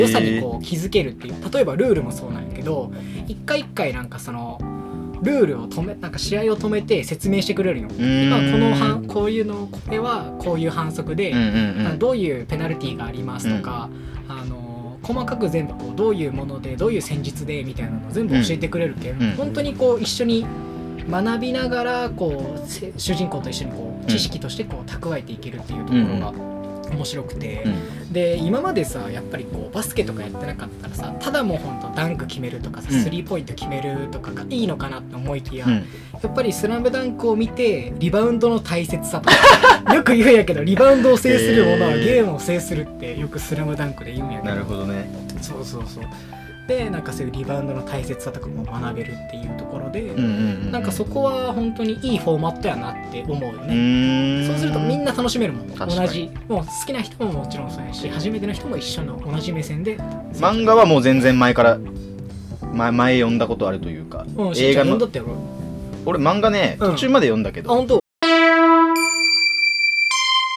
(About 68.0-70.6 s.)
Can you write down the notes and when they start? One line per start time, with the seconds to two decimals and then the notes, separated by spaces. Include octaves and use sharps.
68.22 E4
68.96 D7
70.11 C6